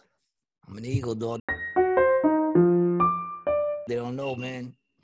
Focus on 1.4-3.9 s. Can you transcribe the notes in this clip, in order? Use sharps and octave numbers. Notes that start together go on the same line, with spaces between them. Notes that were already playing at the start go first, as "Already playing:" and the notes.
A#6
F#4
C5
D#4
F3
D6
D5